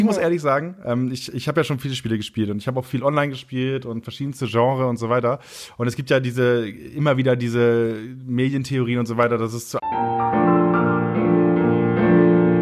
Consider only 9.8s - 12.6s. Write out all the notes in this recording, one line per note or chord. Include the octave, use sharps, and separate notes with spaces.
A5
A#2 G5 A#5
A#5 D6
F3 A3 D4
C6 E6
A#2 D6 F6
F3 A3 D4
A#2
F3 A3 D4
A#2